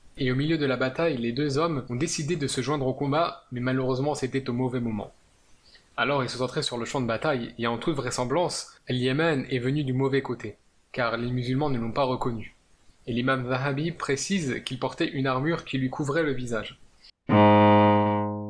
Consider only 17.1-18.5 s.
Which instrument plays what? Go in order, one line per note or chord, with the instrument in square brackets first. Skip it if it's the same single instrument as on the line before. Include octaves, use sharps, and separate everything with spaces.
[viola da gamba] G#2